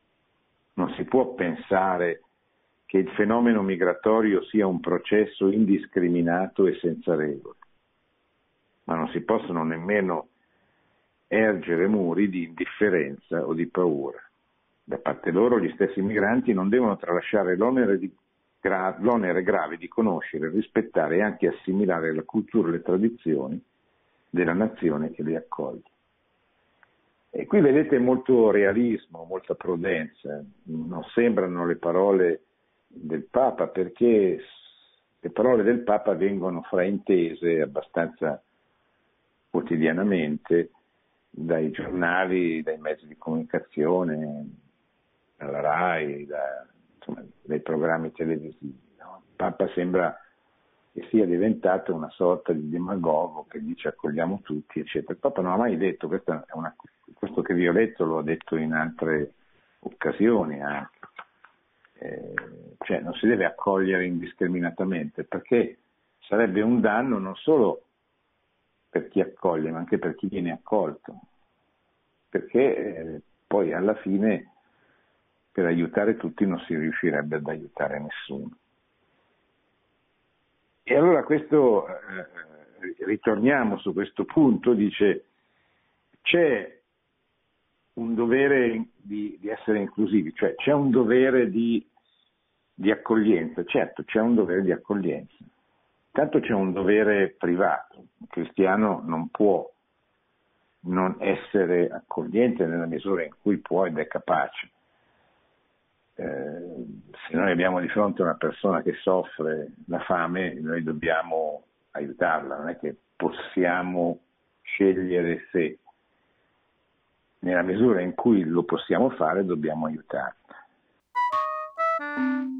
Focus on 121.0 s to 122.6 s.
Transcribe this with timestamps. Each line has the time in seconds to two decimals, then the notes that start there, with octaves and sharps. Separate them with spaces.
121.16 B5
121.32 D#5 C#6
121.79 E5
122.00 D4
122.17 C4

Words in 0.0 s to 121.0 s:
Non si può pensare che il fenomeno migratorio sia un processo indiscriminato e senza regole, ma non si possono nemmeno ergere muri di indifferenza o di paura. Da parte loro gli stessi migranti non devono tralasciare l'onere, di, gra, l'onere grave di conoscere, rispettare e anche assimilare la cultura e le tradizioni della nazione che li accoglie. E qui vedete molto realismo, molta prudenza, non sembrano le parole del Papa perché le parole del Papa vengono fraintese abbastanza quotidianamente dai giornali, dai mezzi di comunicazione, dalla RAI, da, insomma, dai programmi televisivi. No? Il Papa sembra che sia diventato una sorta di demagogo che dice accogliamo tutti, eccetera. Il Papa non ha mai detto, una, questo che vi ho letto lo ha detto in altre occasioni anche, eh, cioè non si deve accogliere indiscriminatamente perché sarebbe un danno non solo per chi accoglie ma anche per chi viene accolto, perché eh, poi alla fine per aiutare tutti non si riuscirebbe ad aiutare nessuno. E allora questo, eh, ritorniamo su questo punto, dice c'è un dovere di, di essere inclusivi, cioè c'è un dovere di di accoglienza, certo c'è un dovere di accoglienza, tanto c'è un dovere privato, il cristiano non può non essere accogliente nella misura in cui può ed è capace. Eh, se noi abbiamo di fronte una persona che soffre la fame, noi dobbiamo aiutarla, non è che possiamo scegliere se. Nella misura in cui lo possiamo fare dobbiamo aiutarla.